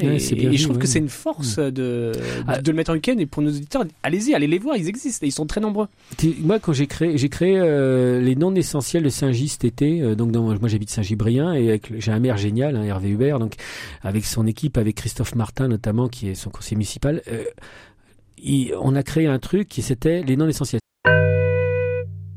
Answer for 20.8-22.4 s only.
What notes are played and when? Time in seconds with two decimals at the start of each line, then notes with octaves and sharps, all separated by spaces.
21.05 G2 D#3 B4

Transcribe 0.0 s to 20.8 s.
Ouais, et, je trouve que c'est une force de, de, Ah. de le mettre en week-end. Et pour nos auditeurs, allez-y, allez les voir, ils existent et ils sont très nombreux. Moi, quand j'ai créé, j'ai créé euh, les non essentiels de Saint-Gy cet été. euh, donc, dans, moi, j'habite Saint-Gy-Brien et j'ai un maire génial, hein, Hervé Hubert. Donc, avec son équipe, avec Christophe Martin notamment, qui est son conseiller municipal, euh, on a créé un truc qui c'était les non essentiels.